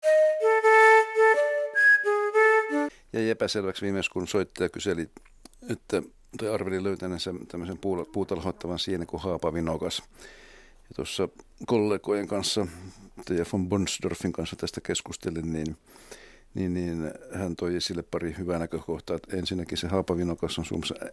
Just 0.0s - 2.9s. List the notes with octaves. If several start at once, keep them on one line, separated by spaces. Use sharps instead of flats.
D#5
A4
A4
A4
D5
G#6
G#4
A4
D4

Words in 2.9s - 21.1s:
jäi epäselväksi viimeis, kun soittaja kyseli, että tai arveli löytäneensä tämmöisen puutalhoittavan sienen kuin haapavinokas. Ja tuossa kollegojen kanssa, ja von Bonsdorfin kanssa tästä keskustelin, niin niin, niin hän toi esille pari hyvää näkökohtaa. Että ensinnäkin se haapavinokas on Suomessa